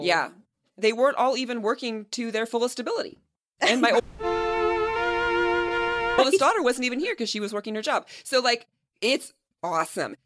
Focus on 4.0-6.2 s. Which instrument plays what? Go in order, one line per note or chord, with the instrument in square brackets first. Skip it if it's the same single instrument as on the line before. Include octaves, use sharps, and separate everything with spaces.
[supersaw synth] F4 [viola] A4
[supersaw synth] F4 [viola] A#4
[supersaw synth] F4 [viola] A#4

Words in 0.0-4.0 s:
Yeah. They weren't all even working to their fullest ability. And my right.